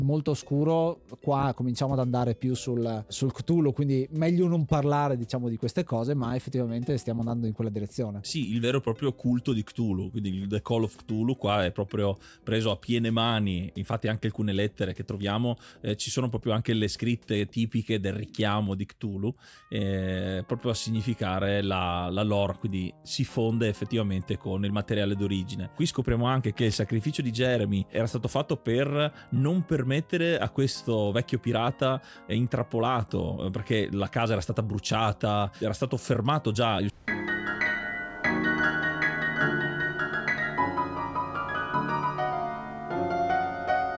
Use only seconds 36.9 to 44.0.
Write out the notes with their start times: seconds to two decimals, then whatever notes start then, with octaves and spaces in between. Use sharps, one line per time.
37.08 G#2 F3 G#6 B6
37.28 F#6 A#6
37.46 F6 G#6
37.61 B6
37.66 F#6 A#6
38.24 D#2 D#3 F#3 G#6 B6
38.44 F#6 A#6
38.58 F#6
38.63 F6 G#6
38.82 F#6 A#6
39.02 G#6 B6
39.22 F#6 A#6
39.36 F#6
39.41 D2 D3 F3 F6 G#6
39.61 F#6 A#6
39.80 F#6 A#6
39.99 F6 G#6
40.13 F6 G#6
40.28 G#6 B6
40.38 A#6
40.42 F6 G#6
40.58 F#2 D3 F3 G#5 B5
40.77 B5 D#6
40.96 A#5 D6
41.15 B5 D#6
41.34 D6 F6
41.49 G#6
41.54 D#6 F#6
41.73 D2 D3 F#3 B5 D#6
41.88 A#5 D6
42.03 B5 D#6
42.18 D#5 F#5
42.32 F5
42.90 F#2 F3 F5
43.10 F5
43.29 D#5 F#5
43.67 D#5 F#5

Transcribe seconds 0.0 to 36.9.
molto oscuro qua cominciamo ad andare più sul, sul Cthulhu quindi meglio non parlare diciamo di queste cose ma effettivamente stiamo andando in quella direzione. Sì il vero e proprio culto di Cthulhu quindi il The Call of Cthulhu qua è proprio preso a piene mani. Infatti anche alcune lettere che troviamo eh, ci sono proprio anche le scritte tipiche del richiamo di Cthulhu eh, proprio a significare la, la lore quindi si fonde effettivamente con il materiale d'origine. Qui scopriamo anche che il sacrificio di Jeremy era stato fatto per non permettere a questo vecchio pirata intrappolato perché la casa era stata bruciata era stato fermato già il